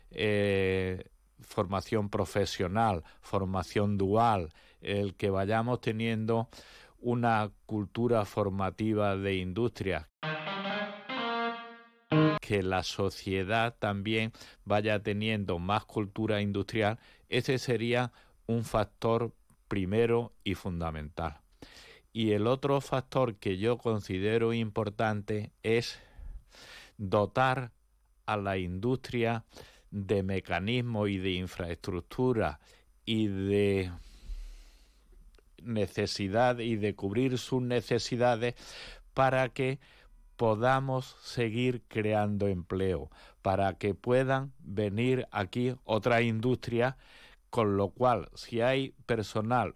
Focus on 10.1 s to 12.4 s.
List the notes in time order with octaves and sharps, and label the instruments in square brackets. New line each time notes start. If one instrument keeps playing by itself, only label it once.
[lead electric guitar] D#3
G3
G3
G#3
C4
A#3
[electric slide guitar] D#3 [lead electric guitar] G#3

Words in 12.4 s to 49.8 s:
que la sociedad también vaya teniendo más cultura industrial, ese sería un factor primero y fundamental. Y el otro factor que yo considero importante es dotar a la industria de mecanismos y de infraestructura y de necesidad y de cubrir sus necesidades para que podamos seguir creando empleo, para que puedan venir aquí otras industrias, con lo cual si hay personal